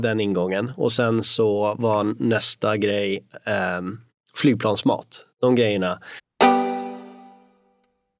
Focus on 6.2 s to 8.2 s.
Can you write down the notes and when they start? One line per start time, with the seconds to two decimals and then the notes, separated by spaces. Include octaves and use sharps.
6.41 G3 B3 G4